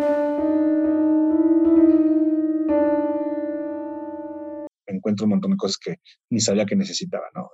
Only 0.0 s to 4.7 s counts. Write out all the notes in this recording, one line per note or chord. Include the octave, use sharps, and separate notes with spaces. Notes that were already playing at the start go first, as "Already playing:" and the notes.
Already playing: D4
D#4
D#4
E4
E4
D#4
D4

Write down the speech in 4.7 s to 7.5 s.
encuentro un montón de cosas que ni sabía que necesitaba, ¿no?